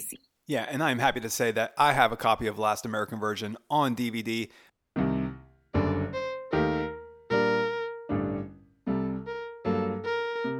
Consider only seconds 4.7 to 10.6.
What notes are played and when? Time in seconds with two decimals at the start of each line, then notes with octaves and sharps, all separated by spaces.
4.96 C2 C3 D#3
5.74 F#1 F#2 D3 G3 D5
6.13 C5
6.52 D#2 D#3 A3 D#4 G4 A#4
7.30 A#2 G3 D4 A#4
8.09 A1 G2 D3 G3 D4
8.87 C2 C3 G3 A4
9.27 A#4
9.65 G2 F#3 A#3 A4
10.04 A#4
10.44 C3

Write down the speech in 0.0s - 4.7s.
see yeah, and I'm happy to say that I have a copy of Last American Virgin on DVD.